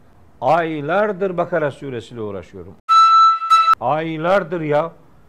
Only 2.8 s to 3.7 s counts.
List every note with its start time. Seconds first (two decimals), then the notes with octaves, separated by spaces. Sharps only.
2.89 E6
3.50 E6